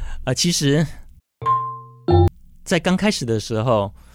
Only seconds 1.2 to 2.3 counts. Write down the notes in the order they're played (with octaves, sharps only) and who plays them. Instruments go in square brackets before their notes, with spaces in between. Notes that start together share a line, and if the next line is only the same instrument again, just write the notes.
[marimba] B2 C6
[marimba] F#2 D#3 [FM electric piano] F4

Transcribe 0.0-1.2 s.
呃，其实，